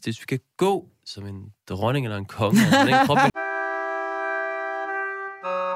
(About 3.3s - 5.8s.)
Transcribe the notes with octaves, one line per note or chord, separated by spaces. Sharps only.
E4 G4 G5
G4
F#3 C#5 D#6 E6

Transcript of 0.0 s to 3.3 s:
det, hvis vi kan gå som en dronning eller en konge, altså den krop, vi